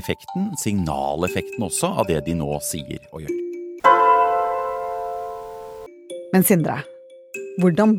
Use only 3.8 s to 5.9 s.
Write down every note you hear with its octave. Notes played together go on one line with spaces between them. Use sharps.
A4 B4 C5 F5